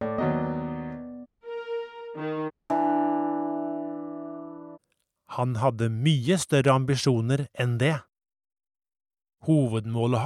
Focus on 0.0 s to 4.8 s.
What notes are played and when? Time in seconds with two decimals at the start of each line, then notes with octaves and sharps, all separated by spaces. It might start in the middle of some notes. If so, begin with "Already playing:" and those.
0.01 A2 D5
0.18 D#2 F#3 B3 D#5
1.46 A#4
2.16 D#3
2.70 E3 D4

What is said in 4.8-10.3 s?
Han hadde mye større ambisjoner enn det. Hovedmålet